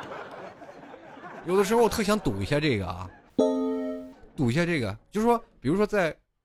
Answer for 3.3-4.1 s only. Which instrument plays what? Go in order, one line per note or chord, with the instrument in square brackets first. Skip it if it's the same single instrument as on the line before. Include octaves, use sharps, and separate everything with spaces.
[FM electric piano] C4 A4 D#5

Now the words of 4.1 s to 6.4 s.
赌一下这个，就是说，比如说在